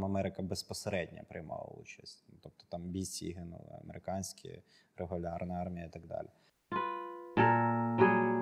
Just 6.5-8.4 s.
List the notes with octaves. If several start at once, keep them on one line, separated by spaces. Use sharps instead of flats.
F4 B4
A#2 A4 A#4
F#3 G3 F#4 G#4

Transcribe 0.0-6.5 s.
Америка безпосередньо приймала участь. Тобто там бійці гинули, американські, регулярна армія і так далі.